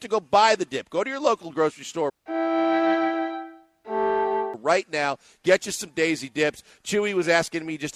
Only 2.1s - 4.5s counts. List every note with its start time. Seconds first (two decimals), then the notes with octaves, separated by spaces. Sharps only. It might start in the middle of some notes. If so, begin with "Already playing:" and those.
2.31 E4 G5
3.88 A3 G4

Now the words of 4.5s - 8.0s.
right now, get you some Daisy Dips. Chewy was asking me just